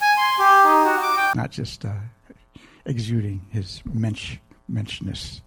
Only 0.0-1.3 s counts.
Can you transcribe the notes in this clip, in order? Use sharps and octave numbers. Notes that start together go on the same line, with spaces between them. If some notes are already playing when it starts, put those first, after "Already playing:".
G#5
C6
G4
D#4
F#4
D6
G5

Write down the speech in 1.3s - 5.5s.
not just uh, exuding his mensch menschness